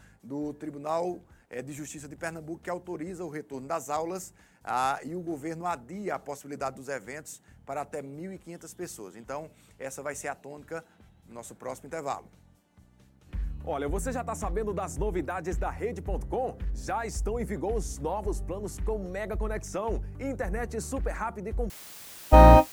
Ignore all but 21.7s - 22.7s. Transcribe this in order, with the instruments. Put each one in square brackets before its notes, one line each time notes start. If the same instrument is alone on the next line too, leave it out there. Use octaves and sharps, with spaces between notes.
[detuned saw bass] A#1 [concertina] C4 D#4 D#5